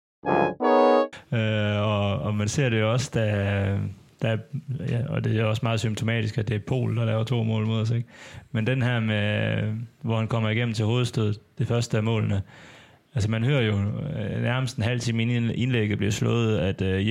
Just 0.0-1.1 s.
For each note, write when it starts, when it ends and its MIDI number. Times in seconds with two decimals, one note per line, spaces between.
0.25 0.48 37
0.25 0.48 43
0.25 0.48 50
0.25 0.48 53
0.25 0.48 54
0.25 0.48 80
0.61 1.00 59
0.61 1.00 63
0.61 1.00 68
0.61 1.00 70
0.61 1.00 73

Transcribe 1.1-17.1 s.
Øh, og, og man ser det jo også, da, der, ja, og det er også meget symptomatisk, at det er Pol, der laver to mål mod os. Ikke? Men den her med, hvor han kommer igennem til hovedstødet, det første af målene, altså man hører jo øh, nærmest en halv time inden indlægget bliver slået, at øh,